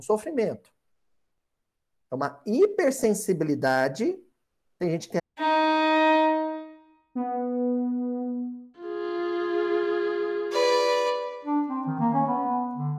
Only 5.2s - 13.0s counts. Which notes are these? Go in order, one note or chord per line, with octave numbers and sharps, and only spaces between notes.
D#4
B3
F4 G#4
B4 D5
D4
C4
D#3
A#3
C#4
B3
D3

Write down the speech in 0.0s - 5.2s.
sofrimento. É uma hipersensibilidade. Tem gente que tem